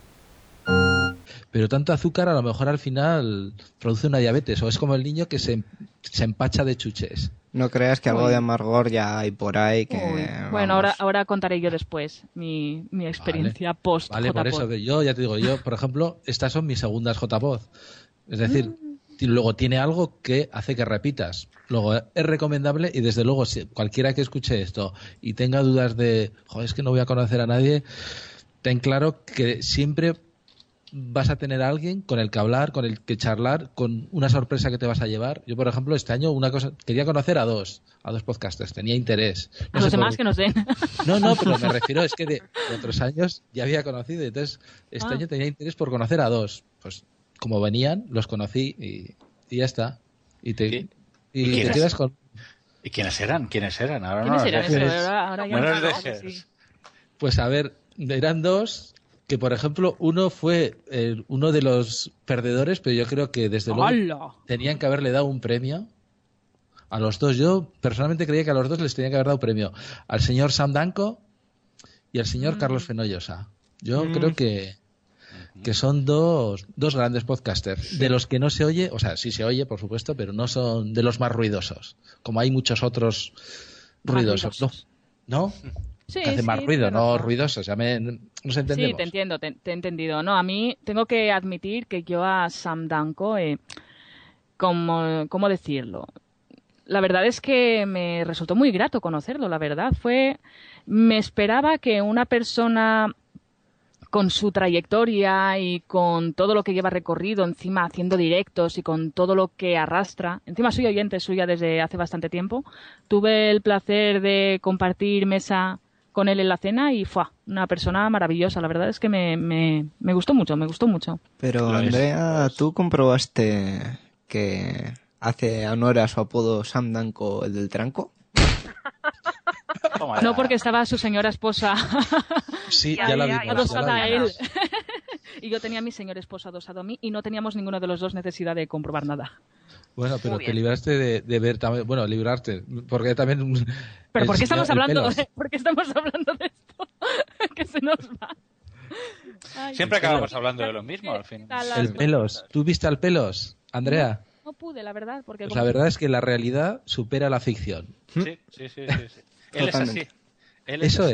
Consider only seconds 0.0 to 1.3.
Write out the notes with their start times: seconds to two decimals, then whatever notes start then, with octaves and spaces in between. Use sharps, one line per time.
0.67 F#2 C3 F6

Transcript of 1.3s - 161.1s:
pero tanto azúcar a lo mejor al final produce una diabetes o es como el niño que se, se empacha de chuches. No creas que algo Uy. de amargor ya hay por ahí que... Vamos. Bueno, ahora, ahora contaré yo después mi, mi experiencia post Vale, por eso yo ya te digo, yo, por ejemplo, estas son mis segundas JPod. Es decir, y luego tiene algo que hace que repitas. Luego es recomendable y desde luego si cualquiera que escuche esto y tenga dudas de, joder, es que no voy a conocer a nadie, ten claro que siempre vas a tener a alguien con el que hablar, con el que charlar, con una sorpresa que te vas a llevar. Yo, por ejemplo, este año una cosa quería conocer a dos, a dos podcasters, tenía interés. A No los sé por- demás que nos den. no, no, pero me refiero, es que de, de otros años ya había conocido, entonces este Ah. año tenía interés por conocer a dos. Pues como venían, los conocí y, y ya está. Y te, ¿Y- y y te quiénes? quedas con... ¿Y quiénes eran? ¿Quiénes eran? Ahora ¿Quiénes no eran los. Ahora, ahora ya No los. Pues a ver, eran dos que, por ejemplo, uno fue eh, uno de los perdedores, pero yo creo que desde luego ¡Hala! tenían que haberle dado un premio a los dos. Yo personalmente creía que a los dos les tenían que haber dado un premio. Al señor Sam Danko y al señor Mm. Carlos Fenollosa. Yo Mm. creo que, que son dos, dos grandes podcasters. De los que no se oye, o sea, sí se oye, por supuesto, pero no son de los más ruidosos. Como hay muchos otros ruidosos. ¿no? ¿No? Sí, que hacen más sí, ruido, no razón. ruidosos. Ya me, nos entendemos. Sí, te entiendo, te, te he entendido. No, a mí tengo que admitir que yo a Sam Danko, eh, como, ¿cómo decirlo? La verdad es que me resultó muy grato conocerlo, la verdad. Fue, me esperaba que una persona con su trayectoria y con todo lo que lleva recorrido, encima haciendo directos y con todo lo que arrastra. Encima soy oyente suya desde hace bastante tiempo. Tuve el placer de compartir mesa con él en la cena y fue una persona maravillosa. La verdad es que me, me, me gustó mucho, me gustó mucho. Pero. Andrea, ¿tú comprobaste que hace honor a su apodo Sam Danko el del tranco? No porque estaba su señora esposa Sí, Ya, ya, la ya adosada a él. y yo tenía a mi señor esposo adosado a mí y no teníamos ninguno de los dos necesidad de comprobar nada. Bueno, pero te libraste de, de ver también, bueno, librarte, porque también... Pero ¿por qué estamos hablando de, ¿por qué estamos hablando de esto? que se nos va. Ay, Siempre acabamos pelos. hablando de lo mismo al fin. Tal, las El pelos. ¿Tú viste al pelos, Andrea? No pude, la verdad, porque Pues como- la verdad es que la realidad supera la ficción. Sí, sí, sí, sí, sí. Él es Totalmente. así. Él es Eso así.